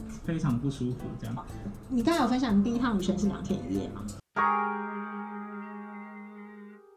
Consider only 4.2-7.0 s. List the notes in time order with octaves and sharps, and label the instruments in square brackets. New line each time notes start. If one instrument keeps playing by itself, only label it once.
[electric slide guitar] G#3 [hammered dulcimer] G4 G#4 A#4 [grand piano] G#5 A#5 C#6